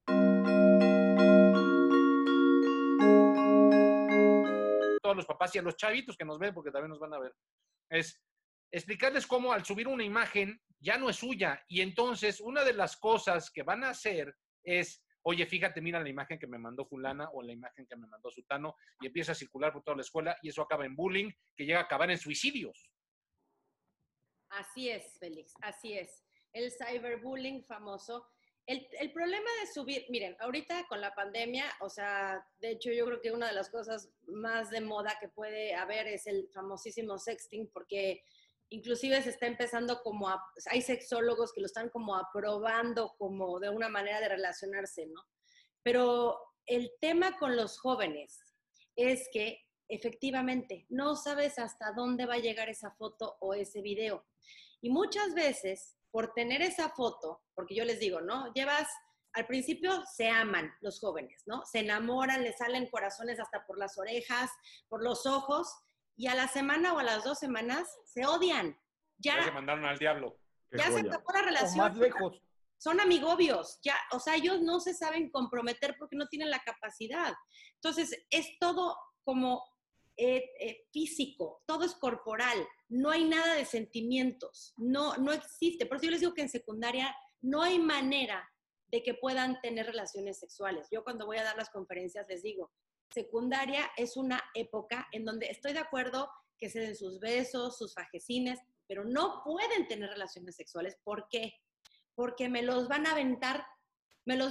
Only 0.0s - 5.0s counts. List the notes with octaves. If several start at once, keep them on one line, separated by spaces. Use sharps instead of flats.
G3 C4 F4 A#4 D#5
G3 C4 F4 A#4 D#5
G3 C4 F4 A#4 D#5
G3 C4 F4 A#4 D#5
C#4 F4 A#4
C#4 F4 A#4
C#4 F4 A#4
C#4 F4 A#4
G#3 C#4 G#4 D#5
G#3 C#4 G#4 D#5
G#3 C#4 G#4 D#5
G#3 C#4 G#4 D#5
D#4 G#4 C5 D#5
D#4 G#4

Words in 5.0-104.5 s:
todo a los papás y a los chavitos que nos ven, porque también nos van a ver, es explicarles cómo al subir una imagen ya no es suya, y entonces una de las cosas que van a hacer es oye, fíjate, mira la imagen que me mandó fulana o la imagen que me mandó sutano y empieza a circular por toda la escuela y eso acaba en bullying que llega a acabar en suicidios. Así es, Félix, así es. El cyberbullying famoso. El, el problema de subir, miren, ahorita con la pandemia, o sea, de hecho yo creo que una de las cosas más de moda que puede haber es el famosísimo sexting, porque inclusive se está empezando como a, hay sexólogos que lo están como aprobando como de una manera de relacionarse, ¿no? Pero el tema con los jóvenes es que efectivamente no sabes hasta dónde va a llegar esa foto o ese video. Y muchas veces, por tener esa foto, porque yo les digo, ¿no? Llevas, al principio se aman los jóvenes, ¿no? Se enamoran, les salen corazones hasta por las orejas, por los ojos, y a la semana o a las dos semanas se odian. Ya se mandaron al diablo. Ya se acabó la O relación más lejos. son amigobios, ya, o sea, ellos no se saben comprometer porque no tienen la capacidad. Entonces, es todo como eh, eh, físico, todo es corporal, no hay nada de sentimientos, no, no existe. Por eso yo les digo que en secundaria no hay manera de que puedan tener relaciones sexuales. Yo cuando voy a dar las conferencias les digo, secundaria es una época en donde estoy de acuerdo que se den sus besos, sus fajecines, pero no pueden tener relaciones sexuales. ¿Por qué? porque me los van a aventar, me los